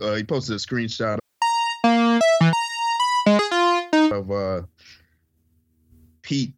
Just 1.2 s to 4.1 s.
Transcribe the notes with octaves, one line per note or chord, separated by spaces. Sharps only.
A#5
A#3
E5
E3
A#5
B5
G#3
G#4
F4
D#4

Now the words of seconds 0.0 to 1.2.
Uh, he posted a screenshot